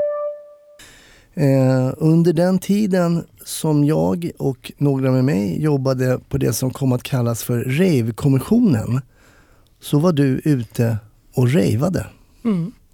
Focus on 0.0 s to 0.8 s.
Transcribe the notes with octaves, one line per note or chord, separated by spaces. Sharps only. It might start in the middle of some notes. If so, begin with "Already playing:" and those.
Already playing: D5